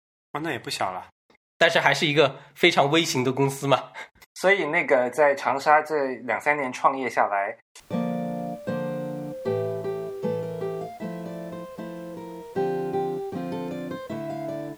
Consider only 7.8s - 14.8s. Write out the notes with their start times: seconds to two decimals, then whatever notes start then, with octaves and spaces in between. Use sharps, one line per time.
7.90 D3 F3 A#3 D5
8.67 D3 F3 A#3 C5
9.45 A2 E3 A3 G4
9.84 G4
10.23 A2 E3 A3 A4
10.43 A#4
10.61 G4
10.81 F5
11.00 F3 A3 E4 E5
11.26 D5
11.52 C5
11.78 F3 A3 E4 C5
12.17 A#4
12.55 D3 F3 C4 F4 G4
12.93 G4
13.32 D3 F3 C4 F4 G4
13.52 A4
13.71 D5
13.91 C5
14.09 D3 A3 E4 E5
14.30 F5
14.48 D5